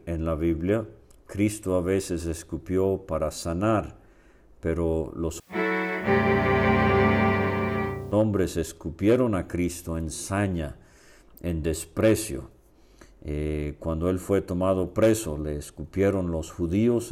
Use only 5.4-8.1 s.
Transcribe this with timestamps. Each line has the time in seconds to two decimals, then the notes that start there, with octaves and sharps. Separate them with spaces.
5.52 F#3 E4 F#4 A4
6.01 D2 G2 C3 F#3 G4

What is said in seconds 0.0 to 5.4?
en la Biblia Cristo a veces escupió para sanar, pero los